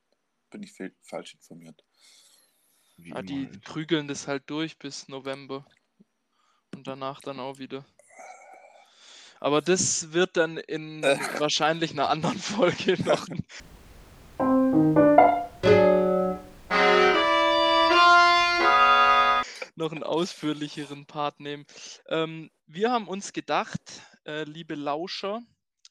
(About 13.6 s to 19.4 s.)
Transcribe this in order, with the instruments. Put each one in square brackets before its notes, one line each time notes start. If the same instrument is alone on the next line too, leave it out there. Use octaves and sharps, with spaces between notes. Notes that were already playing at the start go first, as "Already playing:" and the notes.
[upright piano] C4
D#3
D4
F5
[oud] F#3 D4 G#4
[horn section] F#3 G#3 C4
E4 D5
F4
B3 G#4 C#5 D#5 F5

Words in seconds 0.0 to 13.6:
Bin ich falsch informiert. Ja, die prügeln das halt durch bis November. Und danach dann auch wieder. Aber das wird dann in äh. wahrscheinlich einer anderen Folge noch,